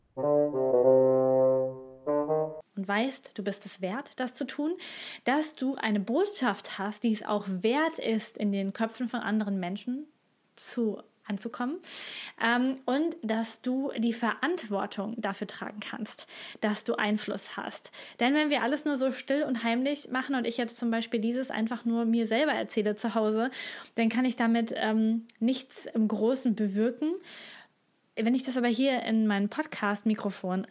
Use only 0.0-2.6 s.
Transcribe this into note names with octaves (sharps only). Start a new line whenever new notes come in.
C3
D3
C3
B2
C3
D3
D#3